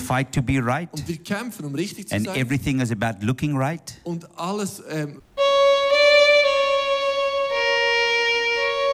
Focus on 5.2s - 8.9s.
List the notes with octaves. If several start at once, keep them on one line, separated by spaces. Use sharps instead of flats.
C#5
D5
C#5
A#4
C#5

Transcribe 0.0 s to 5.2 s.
fight to be right und wir kämpfen, um richtig zu and sein everything is about looking right, und alles ähm,